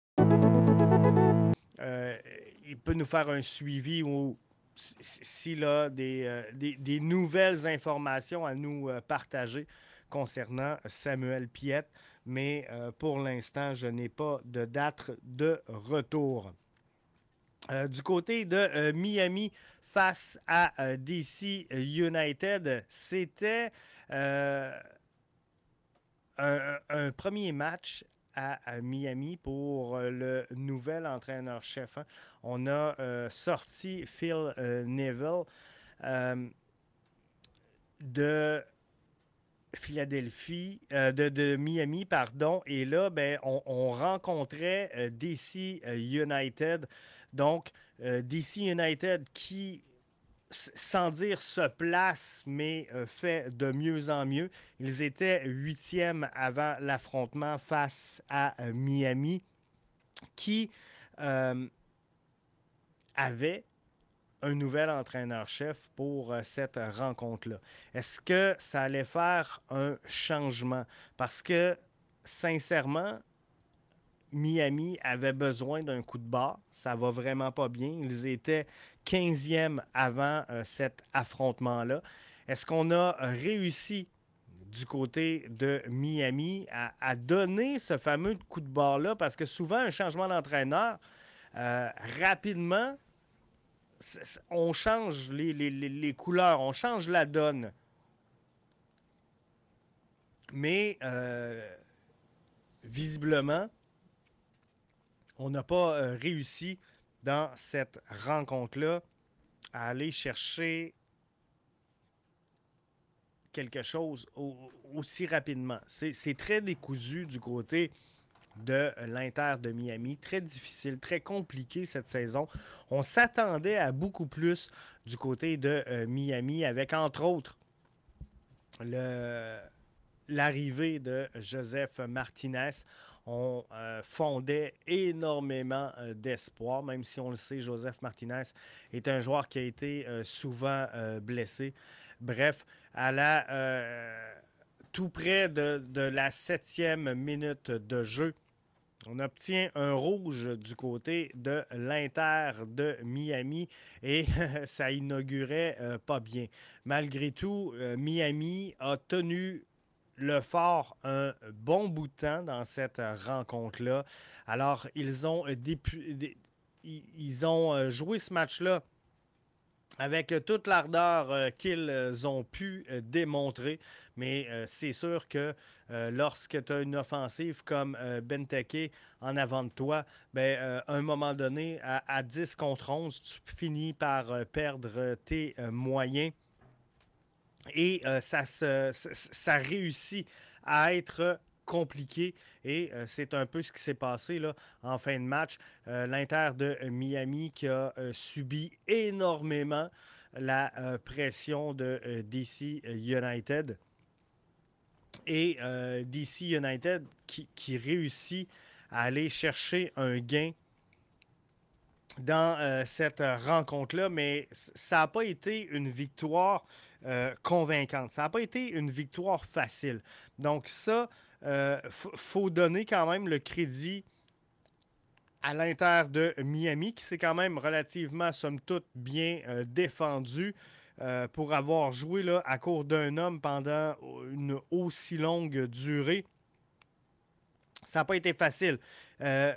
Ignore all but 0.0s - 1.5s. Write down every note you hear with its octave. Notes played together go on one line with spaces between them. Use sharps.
A2 E3 D4 F#4
E4 G#4
A3 C#4
B3
A3 C#4
E4 G#4
F#4 A4
G#4 B4
F#4 A4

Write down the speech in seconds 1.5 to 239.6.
il peut nous faire un suivi ou s'il a des, des, nouvelles informations à nous partager concernant Samuel Piette, mais euh, pour l'instant, je n'ai pas de date de retour. Euh, du côté de euh, Miami face à DC United, c'était un, premier match à, Miami pour le nouvel entraîneur-chef. Hein. On a sorti Phil Neville de Philadelphie, euh, de, Miami, pardon. Et là, ben, on, rencontrait euh, DC euh, United. Donc, DC United qui, sans dire se place, mais fait de mieux en mieux. Ils étaient huitièmes avant l'affrontement face à Miami, qui avait un nouvel entraîneur-chef pour euh, cette rencontre-là. Est-ce que ça allait faire un changement? Parce que, sincèrement, Miami avait besoin d'un coup de barre. Ça va vraiment pas bien. Ils étaient 15e avant euh, cet affrontement-là. Est-ce qu'on a réussi du côté de Miami à, donner ce fameux coup de barre-là? Parce que souvent, un changement d'entraîneur, euh, rapidement, on change les, couleurs, on change la donne. Mais euh, visiblement, on n'a pas euh, réussi dans cette rencontre-là à aller chercher quelque chose aussi rapidement. C'est très décousu du côté de l'Inter de Miami. Très difficile, très compliqué cette saison. On s'attendait à beaucoup plus du côté de euh, Miami avec entre autres l'arrivée de Joseph Martinez. On euh, fondait énormément euh, d'espoir, même si on le sait, Joseph Martinez est un joueur qui a été souvent blessé. Bref, à la tout près de, la septième minute de jeu. On obtient un rouge du côté de l'Inter de Miami et ça inaugurait euh, pas bien. Malgré tout, euh, Miami a tenu le fort un bon bout de temps dans cette rencontre-là. Alors, ils ont, ont euh, joué ce match-là avec toute l'ardeur euh, qu'ils ont pu euh, démontrer. Mais euh, c'est sûr que lorsque tu as une offensive comme Benteke en avant de toi, ben, à un moment donné, à, 10 contre 11, tu finis par perdre tes moyens. Et ça, ça réussit à être compliqué et euh, c'est un peu ce qui s'est passé là, en fin de match. Euh, L'Inter de Miami qui a euh, subi énormément la pression de DC United et DC United qui, réussit à aller chercher un gain dans cette rencontre-là, mais ça n'a pas été une victoire convaincante. Ça n'a pas été une victoire facile. Donc ça, il faut donner quand même le crédit à l'Inter de Miami, qui s'est quand même relativement, somme toute, bien euh, défendu euh, pour avoir joué là, à court d'un homme pendant une aussi longue durée. Ça n'a pas été facile.